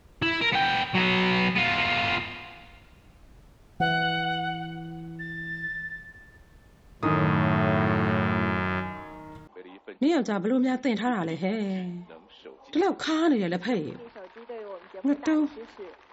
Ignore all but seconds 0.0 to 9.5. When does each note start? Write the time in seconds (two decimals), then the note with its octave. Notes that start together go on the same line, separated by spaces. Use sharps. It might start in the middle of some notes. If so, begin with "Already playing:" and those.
0.23 E4
0.42 A#4
0.53 B3 G5
0.94 F#3 B3
1.56 B3 F4
3.80 E3 F#5
5.19 A6
7.03 F#2 A2 D#3 D#6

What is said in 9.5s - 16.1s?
မင်းယောက်ျားဘလို့များတင်ထားတာလဲဟဲ့ဒီလောက်ခါနေရလက်ဖက်ကြီးငတုံး